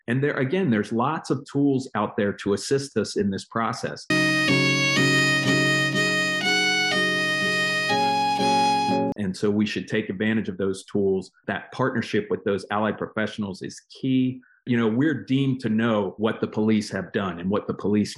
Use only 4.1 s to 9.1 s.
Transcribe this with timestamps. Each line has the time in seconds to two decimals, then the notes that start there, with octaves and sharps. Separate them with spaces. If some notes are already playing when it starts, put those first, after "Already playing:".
Already playing: C#3 F#3 D#4 D#5
4.48 C#3 F#3 D#4 C#5
4.96 C#3 F#3 D#4 D#5
5.45 C#3 F#3 D#4 D#5
5.93 F#3 D#4 G#4 D#5
6.43 F#3 D#4 G#4 F#5
6.91 F#3 D#4 G#4 D#5
7.41 F#3 D#4 G#4
7.89 A#2 F#3 C#4 G#4 C#5 G#5
8.39 A#2 F#3 C#4 G#4 C#5 G#5
8.87 A#2 F#3 C#4 G#4 C#5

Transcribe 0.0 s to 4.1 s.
And there, again, there's lots of tools out there to assist us in this process.